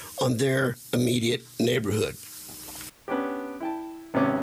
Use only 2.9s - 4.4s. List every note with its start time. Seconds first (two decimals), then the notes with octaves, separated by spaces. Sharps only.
3.08 B3 C#4 D4 G4
3.60 E4 G5 A5
4.14 G#1 C3 B3 C#4 D6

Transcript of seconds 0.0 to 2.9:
on their immediate neighborhood.